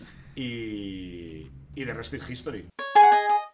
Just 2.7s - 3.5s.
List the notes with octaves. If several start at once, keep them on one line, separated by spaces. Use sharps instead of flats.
C#5
G#4 G#5
F#5
D#5 G#5
D#5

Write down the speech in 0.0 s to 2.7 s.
Y, y de Rest is History.